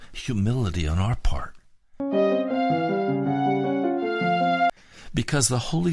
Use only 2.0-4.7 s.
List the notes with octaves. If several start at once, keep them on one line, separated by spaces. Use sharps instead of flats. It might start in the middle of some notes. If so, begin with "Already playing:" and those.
Already playing: C#4
G3 D#5
C4
C4 F5
E3
G3
C#3
C#3 F#5
G3
C#4
F4
A3 F5
F3
C4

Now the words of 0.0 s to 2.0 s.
humility on our part